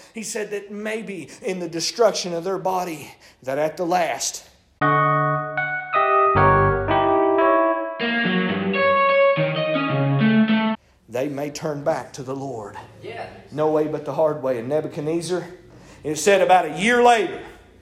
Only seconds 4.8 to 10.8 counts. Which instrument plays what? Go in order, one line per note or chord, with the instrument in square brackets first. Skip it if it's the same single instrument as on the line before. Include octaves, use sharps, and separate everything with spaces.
[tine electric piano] D3 D#5 F#5 C#6
F#5
G4 D#5 E5 D#6 E6
G1 G4 A#4 C#5 F#5
D#4 E4 G4
E4 C#5
[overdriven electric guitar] A#3
F#3
G2
C#5
C#5
D#3
D#5
C#4
C#3
A3
A3